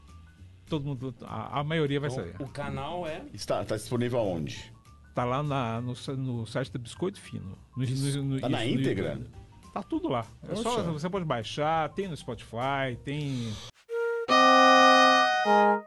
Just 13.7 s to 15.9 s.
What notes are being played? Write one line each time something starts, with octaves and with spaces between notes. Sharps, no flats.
A#4
C4 D#5 F#5 D6
G#3 A#4 G#5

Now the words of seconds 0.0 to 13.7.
todo mundo, a, a maioria vai saber. Então, o canal é. Está, tá disponível aonde? Tá lá na- no, no site da Biscoito Fino. No- no- no- Tá na isso, no íntegra? YouTube. Tá tudo lá. É só- você pode baixar, tem no Spotify, tem